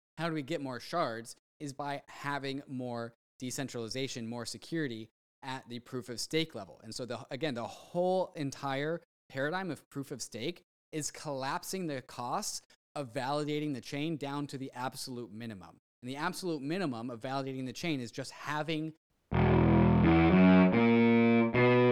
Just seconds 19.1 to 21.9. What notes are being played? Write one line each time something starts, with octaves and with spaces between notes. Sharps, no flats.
E1
E2
F#2
A#2
B2